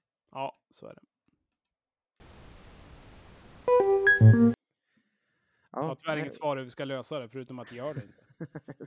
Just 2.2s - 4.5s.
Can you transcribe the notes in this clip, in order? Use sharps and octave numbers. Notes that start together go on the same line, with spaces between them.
B4
G4
G#6
A2
A#3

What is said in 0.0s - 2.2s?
Ja, så är det.